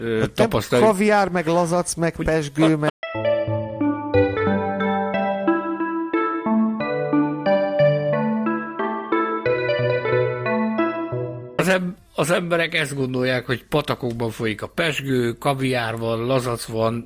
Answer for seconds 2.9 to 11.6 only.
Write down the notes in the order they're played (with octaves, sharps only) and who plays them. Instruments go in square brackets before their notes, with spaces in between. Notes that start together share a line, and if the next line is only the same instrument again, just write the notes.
[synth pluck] E5
A2
D5
A2
D4
G2 B4
A4
G3
G3 A4
G3 E5
E4
E4
E4 A4
A3
D3 B4
D4
G3 D5
D3 D5
A3 B4
E4
A3 G4
E4 A4
B2 B4
B4
D5
B2
B4
A4
B2 B4
A3 B4
E4 E5
B2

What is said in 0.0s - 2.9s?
hát tapasztaljuk. Kaviár, meg lazac, meg pesgő, meg...